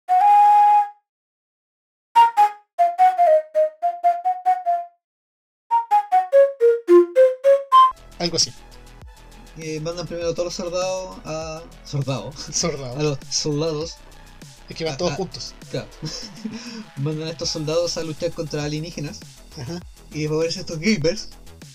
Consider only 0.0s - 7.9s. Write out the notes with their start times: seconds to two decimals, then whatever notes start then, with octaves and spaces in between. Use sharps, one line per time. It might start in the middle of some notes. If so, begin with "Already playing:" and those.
0.09 F#5
0.21 G#5
2.16 A#5
2.37 G#5
2.79 F5
2.99 F#5
3.18 F5
3.27 D#5
3.55 D#5
3.83 F5
4.04 F5
4.25 F#5
4.46 F#5
4.66 F5
5.71 A#5
5.91 G#5
6.12 F#5
6.33 C#5
6.61 A#4
6.89 F4
7.16 C5
7.44 C#5
7.73 C6